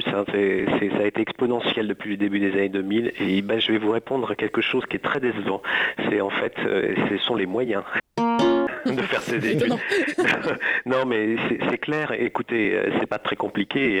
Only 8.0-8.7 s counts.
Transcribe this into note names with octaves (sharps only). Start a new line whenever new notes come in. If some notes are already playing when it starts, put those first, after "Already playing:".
A#3
C#4 F4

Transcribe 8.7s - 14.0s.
de faire ces études. Non, mais c'est- clair. Écoutez, euh, c'est pas très compliqué.